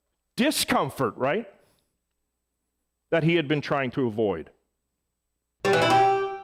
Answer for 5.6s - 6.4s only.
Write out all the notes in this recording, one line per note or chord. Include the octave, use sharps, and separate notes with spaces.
G3
E3
E4
G4